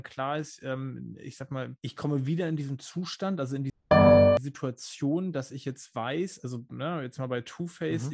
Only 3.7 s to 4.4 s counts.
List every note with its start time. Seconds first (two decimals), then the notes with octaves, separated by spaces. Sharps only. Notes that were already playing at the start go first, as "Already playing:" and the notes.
3.91 G1 D5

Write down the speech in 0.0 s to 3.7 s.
klar ist, ähm, ich sag mal, ich komme wieder in diesen Zustand, also in die